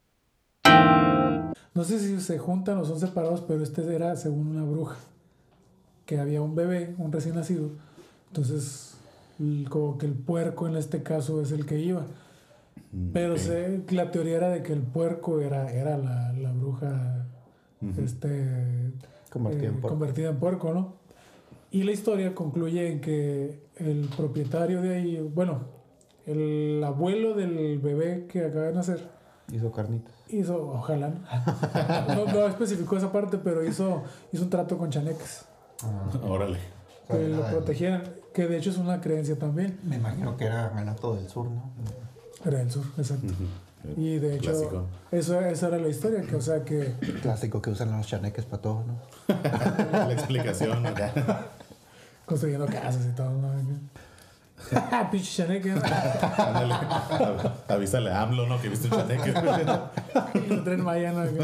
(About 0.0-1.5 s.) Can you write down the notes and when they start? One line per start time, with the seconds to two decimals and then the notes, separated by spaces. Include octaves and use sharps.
0.65 E2 G#2 D3 A#3 C4 E5 G5